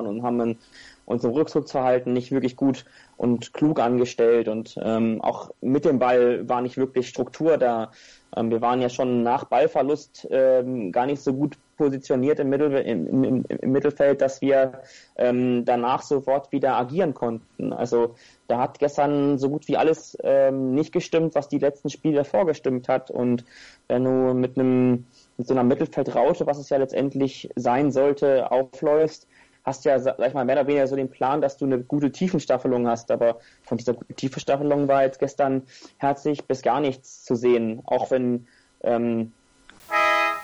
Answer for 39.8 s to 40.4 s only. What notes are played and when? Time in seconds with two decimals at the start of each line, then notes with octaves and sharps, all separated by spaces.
39.92 E4 G#4 D#5